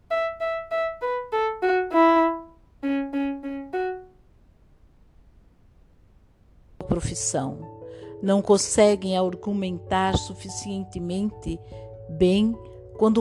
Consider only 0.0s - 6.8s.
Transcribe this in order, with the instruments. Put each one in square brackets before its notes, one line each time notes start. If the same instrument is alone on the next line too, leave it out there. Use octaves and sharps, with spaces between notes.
[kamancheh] E5
E5
E5
B4
A4
F#4
E4
C#4
C#4
C#4
F#4